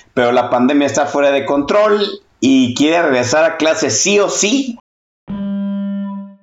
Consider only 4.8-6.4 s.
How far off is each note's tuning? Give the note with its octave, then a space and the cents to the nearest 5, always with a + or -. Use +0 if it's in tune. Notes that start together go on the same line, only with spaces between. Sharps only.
G3 +25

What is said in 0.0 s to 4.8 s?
pero la pandemia está fuera de control y quiere regresar a clase sí o sí,